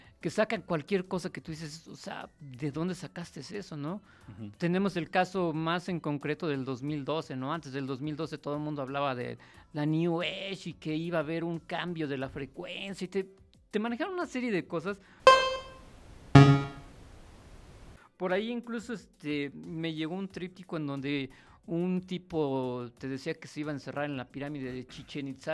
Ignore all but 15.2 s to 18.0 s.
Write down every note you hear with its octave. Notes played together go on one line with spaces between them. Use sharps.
C5
C#3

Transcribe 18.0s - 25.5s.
Por ahí incluso este, me llegó un tríptico en donde un tipo te decía que se iba a encerrar en la pirámide de Chichen Itza